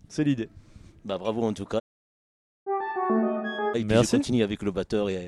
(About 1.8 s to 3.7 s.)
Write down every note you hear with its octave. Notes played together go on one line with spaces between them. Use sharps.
G4
A5
F#4
A3
D#5
G#6
G#4